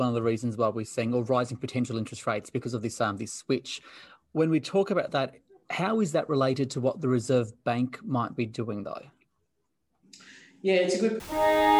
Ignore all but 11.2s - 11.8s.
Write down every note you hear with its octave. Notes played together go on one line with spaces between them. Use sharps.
D#4 G#4